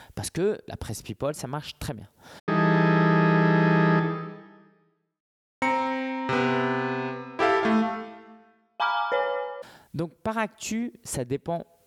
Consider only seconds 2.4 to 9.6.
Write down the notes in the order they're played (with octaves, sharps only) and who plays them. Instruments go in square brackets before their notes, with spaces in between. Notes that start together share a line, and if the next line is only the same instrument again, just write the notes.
[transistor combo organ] E3 G3 D#4 G#4 A4
[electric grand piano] C4 A#5 C#7
C3 B3
E4 G4 A4 F5
A3 F5
[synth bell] F5 G#5 A#5 B5 D6 F6
B4 C#5 G#5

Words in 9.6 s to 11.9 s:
Donc, par actu, ça dépend